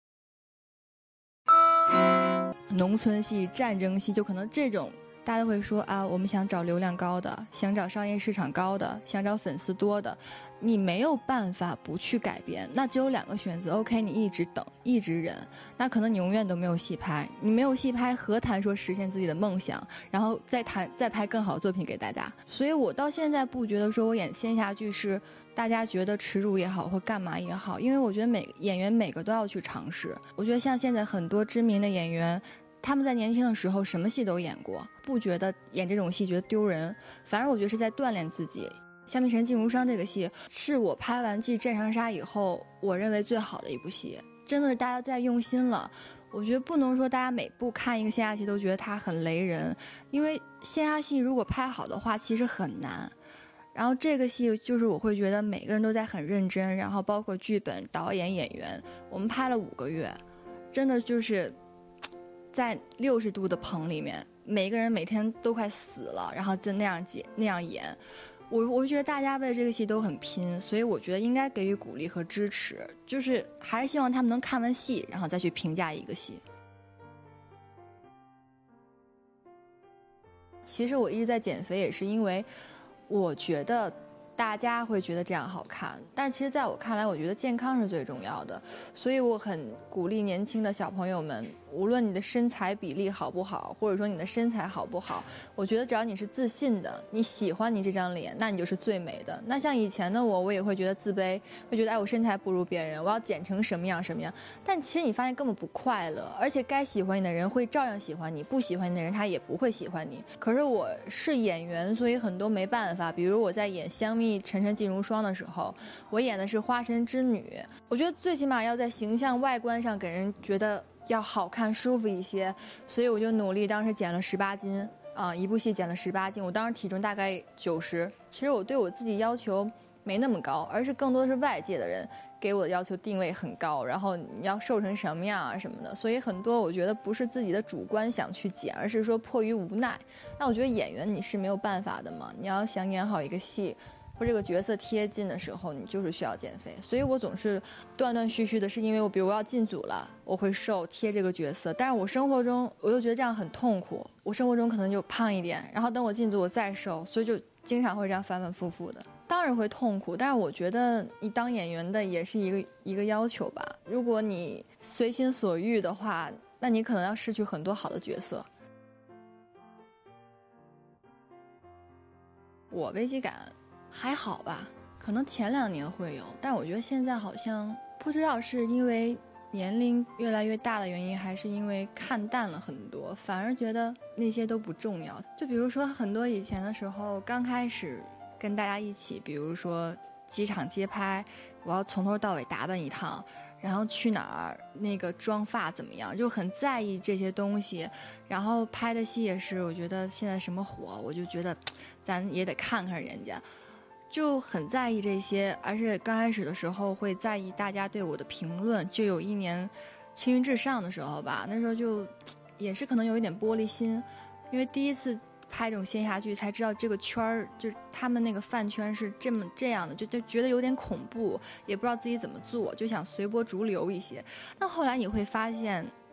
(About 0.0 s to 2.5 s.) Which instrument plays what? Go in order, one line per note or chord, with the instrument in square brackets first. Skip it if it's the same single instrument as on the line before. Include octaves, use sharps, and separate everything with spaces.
[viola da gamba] E4 [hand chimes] E6
[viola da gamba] F#3 C4 E4